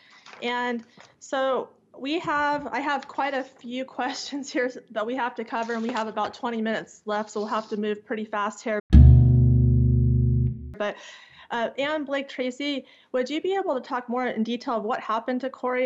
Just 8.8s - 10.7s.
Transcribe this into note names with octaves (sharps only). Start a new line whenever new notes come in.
D2 B2